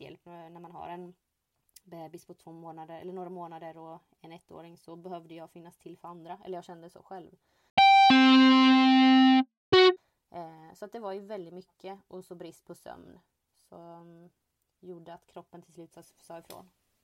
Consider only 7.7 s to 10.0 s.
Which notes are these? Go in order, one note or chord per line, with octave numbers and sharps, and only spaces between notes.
G5
C4
F#4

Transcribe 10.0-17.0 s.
Eh, så att det var ju väldigt mycket och så brist på sömn. Så mm, gjorde att kroppen till slut sa ifrån.